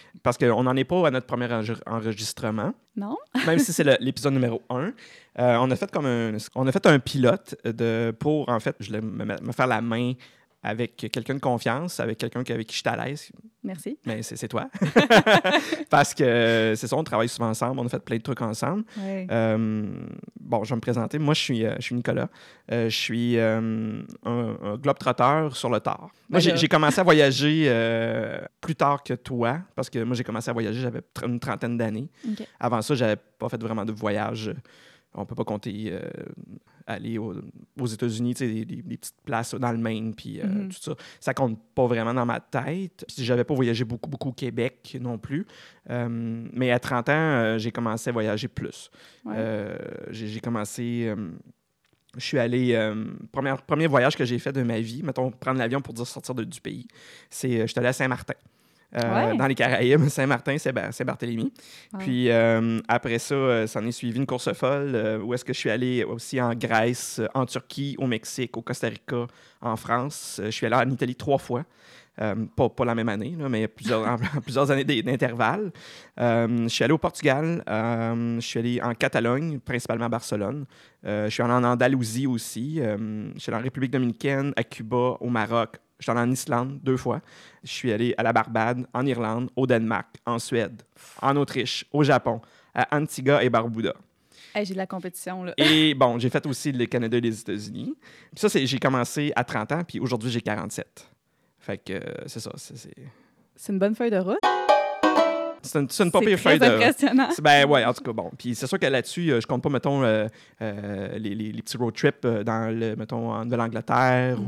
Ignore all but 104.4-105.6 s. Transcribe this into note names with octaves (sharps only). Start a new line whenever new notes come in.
F#4 G#4 B4 C5
G#4 D5 D#5 G5
D#4 F#4 B4 C5
D4 E4 E5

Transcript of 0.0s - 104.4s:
Parce qu'on n'en est pas à notre premier enre- enregistrement, non? même si c'est l'épisode numéro 1. on, a fait comme un, on a fait un pilote de, pour, en fait, je voulais me, me faire la main avec quelqu'un de confiance, avec quelqu'un avec qui je suis à l'aise, Merci. mais c'est c'est toi. Parce que euh, c'est ça, on travaille souvent ensemble, on a fait plein de trucs ensemble. Euh, bon, je vais me présenter. Moi, je suis, euh, je suis Nicolas. Euh, je suis euh, un, un globe-trotteur sur le tard. Moi, Ben j'ai commencé à voyager plus tard que toi, parce que moi, j'ai commencé à voyager, j'avais une trentaine d'années. Avant ça, j'avais pas fait vraiment de voyage. On peut pas compter euh, aller au- aux États-Unis, des, des- des petites places dans le Maine, puis euh, Mhm. tout ça. Ça compte pas vraiment dans ma tête. Puis j'avais pas voyagé beaucoup, beaucoup au Québec non plus. Euh, mais à 30 ans, j'ai commencé à voyager plus. Ouais. J'ai commencé. je suis allé. premier, premier voyage que j'ai fait de ma vie, mettons, prendre l'avion pour dire sortir de- du pays, c'est. Je suis allé à Saint-Martin. Euh, Ouais. dans les Caraïbes, Saint-Martin, Saint- Saint-Barthélemy. Puis euh, après ça, euh, s'en est suivi une course folle où est-ce que je suis allé aussi en Grèce, en Turquie, au Mexique, au Costa Rica, en France. Je suis allé en Italie trois fois. Pas, pas la même année, là, mais plusieurs, en- plusieurs années d'in- d'intervalle. Je suis allé au Portugal, je suis allé en Catalogne, principalement à Barcelone. Je suis allé en Andalousie aussi. Je suis allé en République dominicaine, à Cuba, au Maroc. Je suis allé en Islande deux fois. Je suis allé à la Barbade, en Irlande, au Danemark, en Suède, en Autriche, au Japon, à Antigua et Barbuda. Hey, j'ai de la compétition, là. Et bon, j'ai fait aussi le Canada et les États-Unis. Puis ça, j'ai commencé à 30 ans, puis aujourd'hui, j'ai 47. Fait que euh, c'est ça. c'est- C'est une bonne feuille de route.